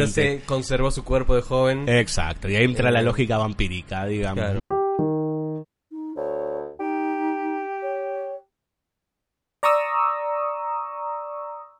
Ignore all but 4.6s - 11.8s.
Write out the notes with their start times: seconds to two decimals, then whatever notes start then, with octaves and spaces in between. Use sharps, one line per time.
4.70 G4
4.99 D#3
5.91 D#4
6.16 D2 C#5
6.80 D#4 G4
7.82 C#5
9.63 D5 A#5 C#6 D#6 E6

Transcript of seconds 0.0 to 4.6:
Pero se conservó su cuerpo de joven. Exacto, y ahí entra la Eh, lógica vampírica, digamos, claro.